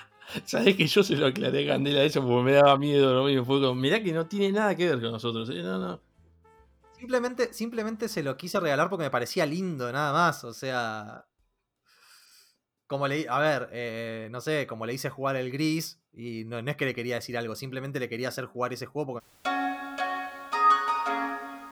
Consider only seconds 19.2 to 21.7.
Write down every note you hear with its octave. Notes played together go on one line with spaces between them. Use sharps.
C#4 F#4
C#4 F#4
C#4 G#4 A#5 D#6
C#6 F#6
A#5 D#6
A#3 C#4 G#4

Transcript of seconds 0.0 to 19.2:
Sabés que yo se lo aclaré a Candela eso porque me daba miedo lo mismo. Fue como, mirá que no tiene nada que ver con nosotros. ¿eh? No, no. Simplemente, simplemente se lo quise regalar porque me parecía lindo, nada más. O sea. Como le a ver, eh, no sé, como le hice jugar el gris, y no, no es que le quería decir algo, simplemente le quería hacer jugar ese juego porque